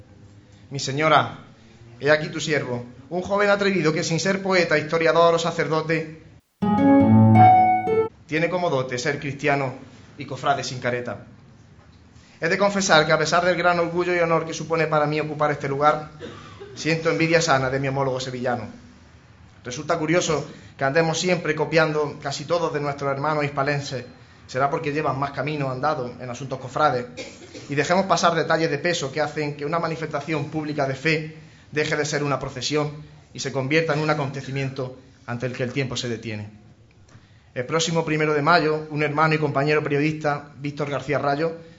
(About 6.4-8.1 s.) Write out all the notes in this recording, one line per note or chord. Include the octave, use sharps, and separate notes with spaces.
G#3
C#4
A2
F#5
A4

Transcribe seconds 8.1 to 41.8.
tiene como dote ser cristiano y cofrade sin careta. He de confesar que a pesar del gran orgullo y honor que supone para mí ocupar este lugar, siento envidia sana de mi homólogo sevillano. Resulta curioso que andemos siempre copiando casi todos de nuestros hermanos hispalenses. Será porque llevan más camino andado en asuntos cofrades. Y dejemos pasar detalles de peso que hacen que una manifestación pública de fe deje de ser una procesión y se convierta en un acontecimiento ante el que el tiempo se detiene. El próximo primero de mayo, un hermano y compañero periodista, Víctor García Rayo,